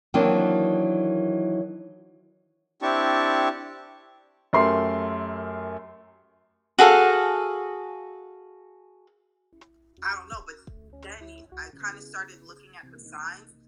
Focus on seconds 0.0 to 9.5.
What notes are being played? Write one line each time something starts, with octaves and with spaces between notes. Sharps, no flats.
D#3 E3 F#3 A#3 C4 D4
C4 D4 E4 G4 A5 C#6
F#2 A3 G4 A#4 C6 C7
F#4 G#4 A4 F5